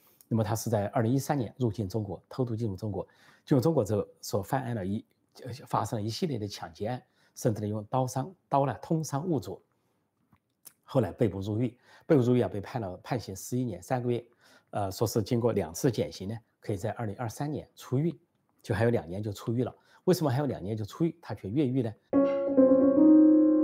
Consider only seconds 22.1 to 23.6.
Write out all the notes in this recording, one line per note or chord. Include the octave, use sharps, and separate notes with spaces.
C#4
C#4
C4
C#4
C#4
D#4